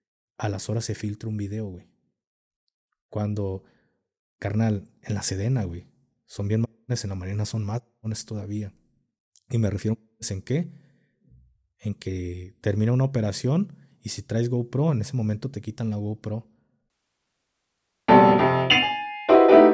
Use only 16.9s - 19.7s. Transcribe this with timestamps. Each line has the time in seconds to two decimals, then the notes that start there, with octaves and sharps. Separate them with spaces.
18.08 F#1 F2 B2 G3 A4
18.38 F2 C3
18.70 A6 C7 D#7 F7 F#7
18.82 G#5
19.28 E4 F#4 G4 B4 C5 D#5
19.48 A3 D#4 E4 F#4 G4 B4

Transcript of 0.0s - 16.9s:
a las horas se filtre un video, güey? Cuando, carnal, en la Sedena, güey, son bien en la Marina son más todavía. Y me refiero en qué? En que termina una operación y si traes GoPro, en ese momento te quitan la GoPro.